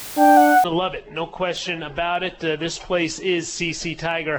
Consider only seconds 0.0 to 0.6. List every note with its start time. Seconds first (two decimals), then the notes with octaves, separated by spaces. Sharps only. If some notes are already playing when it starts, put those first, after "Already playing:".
0.17 D4 G5
0.37 F#5